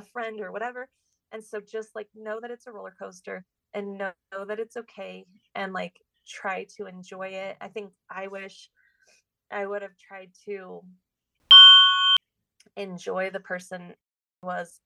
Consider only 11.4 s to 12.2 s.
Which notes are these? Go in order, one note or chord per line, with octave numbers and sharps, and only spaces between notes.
C#6 F#6 G7